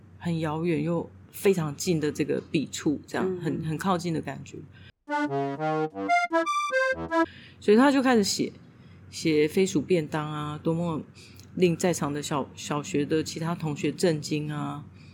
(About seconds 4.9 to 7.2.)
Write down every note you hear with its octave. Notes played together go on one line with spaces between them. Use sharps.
D4
C#3
D#3
G2
F5
E4
D6
C5
E2
E4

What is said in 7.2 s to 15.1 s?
所以他就开始写写飞鼠便当啊，多么令在场的小小学的其他同学震惊啊！